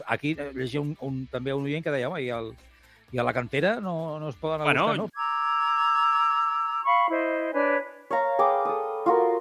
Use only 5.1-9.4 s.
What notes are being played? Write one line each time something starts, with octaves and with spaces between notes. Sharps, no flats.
A#5 D6 E6 G#6
F5 B5 C#6
E4 C5 D#5
D4 B4 C#5 G#5
C#5 F5 A#5
G#4 B4 G5 D6
A4 D#6
F4 F#4 A#4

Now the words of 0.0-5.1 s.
Aquí eh, llegia un, un, també un oient que deia, home, i, el, i a la cantera no, no es poden bueno, buscar, no?